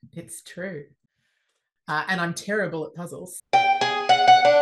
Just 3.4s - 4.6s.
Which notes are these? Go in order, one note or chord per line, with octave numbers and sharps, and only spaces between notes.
G5
G#4
F#5
F#5
D4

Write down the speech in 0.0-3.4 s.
It's true. Uh, and I'm terrible at puzzles.